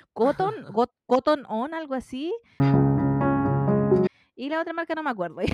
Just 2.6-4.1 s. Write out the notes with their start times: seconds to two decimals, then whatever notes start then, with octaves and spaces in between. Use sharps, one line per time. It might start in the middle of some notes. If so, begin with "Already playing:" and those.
Already playing: C#3
2.73 C#2
2.98 C#3
3.21 C#4
3.45 C#3
3.68 G#3
3.91 F#3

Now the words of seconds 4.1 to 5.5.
Y la otra marca no me acuerdo.